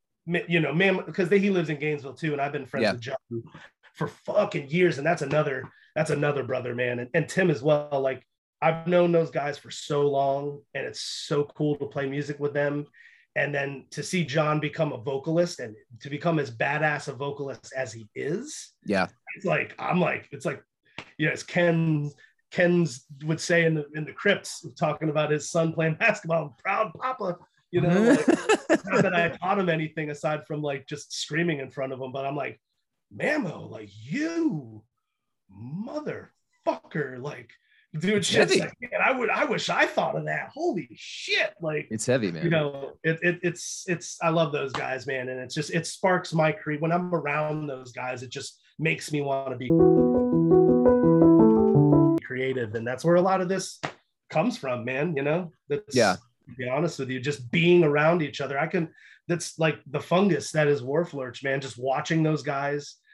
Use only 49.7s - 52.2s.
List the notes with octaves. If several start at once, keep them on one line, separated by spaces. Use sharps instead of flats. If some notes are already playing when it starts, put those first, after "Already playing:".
Already playing: E3
F#4
B3
B4
E3
F#4
B3
B4
E3
E4
A3
G4
D3
E4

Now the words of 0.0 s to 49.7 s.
you know, Mamo because he lives in Gainesville too, and I've been friends Yeah. with John for fucking years, and that's another that's another brother, man, and, and Tim as well. Like I've known those guys for so long, and it's so cool to play music with them. And then to see John become a vocalist and to become as badass a vocalist as he is, yeah it's like I'm like it's like you know as Ken Ken's would say in the in the crypts talking about his son playing basketball, proud papa. You know, like, not that I taught him anything aside from like just screaming in front of him, but I'm like, Mamo, like you motherfucker, like dude, Heavy. like, man, I would I wish I thought of that. Holy shit, like it's heavy, man. you know it, it it's it's i love those guys man and it's just it sparks my creed when i'm around those guys it just makes me want to be